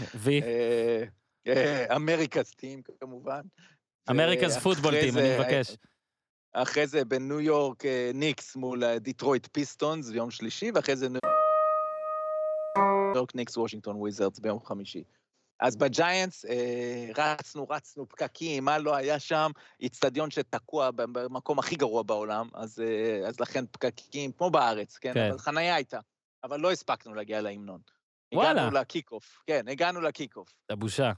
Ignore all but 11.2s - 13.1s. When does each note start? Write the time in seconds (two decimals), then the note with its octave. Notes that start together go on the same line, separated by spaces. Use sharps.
11.23 D#5
12.76 G3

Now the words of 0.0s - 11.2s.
The America's team כמובן. America's football team, אני מבקש. אחרי זה בניו יורק אה, ניקס מול אה, דיטרויט פיסטונס ביום שלישי, ואחרי זה ניו